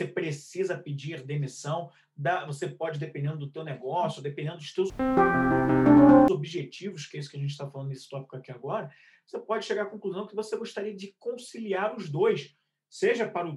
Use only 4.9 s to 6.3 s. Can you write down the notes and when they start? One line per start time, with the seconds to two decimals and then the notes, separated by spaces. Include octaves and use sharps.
4.99 C4
5.17 F3 G4
5.34 C3
5.51 C3 E4
5.68 C3 D#4
5.86 A3 D4
5.97 C#4
6.03 D4
6.09 C4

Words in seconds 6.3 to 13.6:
objetivos, que é isso que a gente está falando nesse tópico aqui agora, você pode chegar à conclusão que você gostaria de conciliar os dois, seja para o